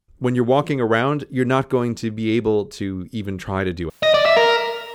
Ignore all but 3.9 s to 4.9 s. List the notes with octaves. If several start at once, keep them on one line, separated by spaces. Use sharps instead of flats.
D#5
D5
E5
A#4